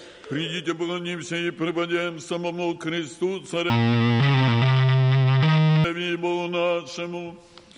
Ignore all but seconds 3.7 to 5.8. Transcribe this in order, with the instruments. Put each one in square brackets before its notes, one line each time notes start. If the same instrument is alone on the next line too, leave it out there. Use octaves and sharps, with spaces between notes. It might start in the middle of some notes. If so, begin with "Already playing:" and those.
Already playing: [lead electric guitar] A#2
C#3
C3
A#2
C3
D#3